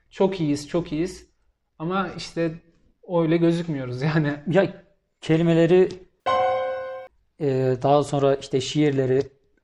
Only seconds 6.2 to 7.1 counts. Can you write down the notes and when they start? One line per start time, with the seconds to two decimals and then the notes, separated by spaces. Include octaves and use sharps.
6.26 C5 F#5 C6